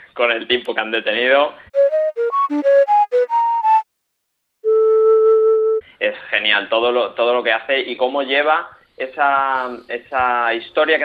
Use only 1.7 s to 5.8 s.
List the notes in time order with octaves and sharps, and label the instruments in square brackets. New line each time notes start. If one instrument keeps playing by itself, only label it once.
[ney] C#5
D#5
A#4
C#6
D4
C#5
G#5
B4
A#5
A5
[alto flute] A4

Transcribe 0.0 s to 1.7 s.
con el tiempo que han detenido,